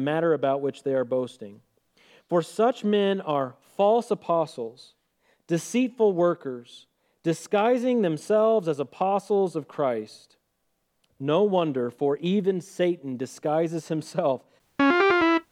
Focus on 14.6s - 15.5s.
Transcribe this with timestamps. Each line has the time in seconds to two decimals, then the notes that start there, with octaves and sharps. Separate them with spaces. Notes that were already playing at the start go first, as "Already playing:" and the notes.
14.79 C#4
14.90 F4
15.00 G4
15.10 F4
15.21 E4